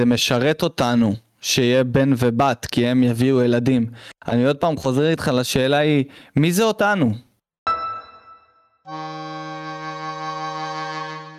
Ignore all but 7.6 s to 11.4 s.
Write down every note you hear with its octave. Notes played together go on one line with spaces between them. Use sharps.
E6
D#3 C#5 G5